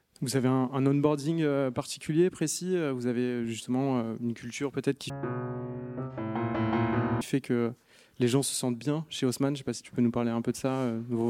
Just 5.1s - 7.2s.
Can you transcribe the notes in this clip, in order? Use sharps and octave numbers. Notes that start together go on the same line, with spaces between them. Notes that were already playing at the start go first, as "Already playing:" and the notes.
Already playing: C#3
B2
C3
A2
A#2
A2
A#2
B2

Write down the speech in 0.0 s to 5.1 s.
Vous avez un, un onboarding euh, particulier, précis Vous avez justement une culture peut-être qui